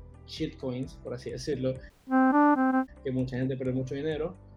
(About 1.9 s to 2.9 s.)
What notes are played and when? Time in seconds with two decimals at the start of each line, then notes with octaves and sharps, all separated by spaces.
2.09 C4
2.32 D4
2.56 C4
2.72 C4